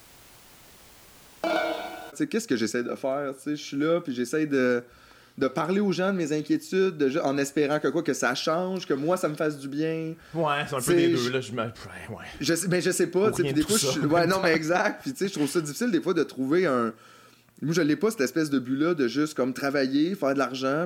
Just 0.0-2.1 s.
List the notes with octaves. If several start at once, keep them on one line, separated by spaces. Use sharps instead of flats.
D#4 E4 A#4 F5 F#5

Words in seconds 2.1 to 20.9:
Qu'est-ce que j'essaie de faire? Je suis là, puis j'essaie de de parler aux gens de mes inquiétudes, de, en espérant que quoi, que ça change, que moi, ça me fasse du bien. Ouais, c'est un peu des deux, là. Je, me... ouais. je sais, ben, je sais pas, tu sais, des fois, je... ouais, non, mais exact. Puis, tu sais, je trouve ça difficile, des fois, de trouver un. Moi, je l'ai pas, cette espèce de but-là de juste comme travailler, faire de l'argent,